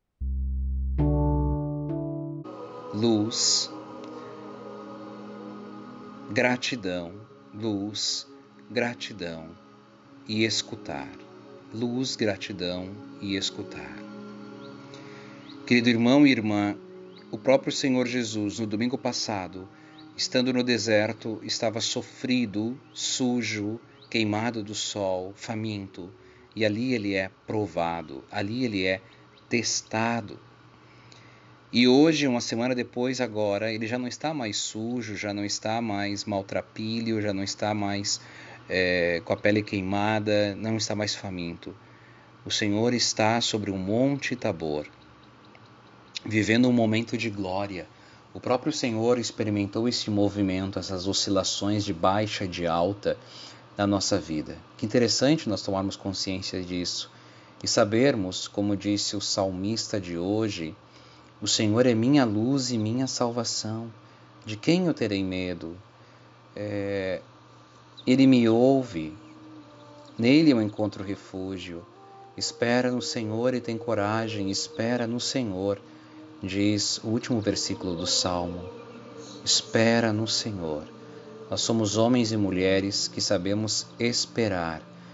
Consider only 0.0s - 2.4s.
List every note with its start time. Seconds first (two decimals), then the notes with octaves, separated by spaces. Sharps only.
0.21 C2
0.98 D3 D4 F#4
1.89 E4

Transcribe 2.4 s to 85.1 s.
luz, gratidão, luz, gratidão e escutar. Luz, gratidão e escutar. Querido irmão e irmã, o próprio Senhor Jesus, no domingo passado, estando no deserto, estava sofrido, sujo, queimado do sol, faminto, e ali ele é provado, ali ele é testado. E hoje, uma semana depois, agora, ele já não está mais sujo, já não está mais maltrapilho, já não está mais é, com a pele queimada, não está mais faminto. O Senhor está sobre um monte Tabor, vivendo um momento de glória. O próprio Senhor experimentou esse movimento, essas oscilações de baixa e de alta na nossa vida. Que interessante nós tomarmos consciência disso e sabermos, como disse o salmista de hoje, o Senhor é minha luz e minha salvação. De quem eu terei medo? É, ele me ouve, nele eu encontro refúgio. Espera no Senhor e tem coragem, espera no Senhor, diz o último versículo do Salmo. Espera no Senhor. Nós somos homens e mulheres que sabemos esperar.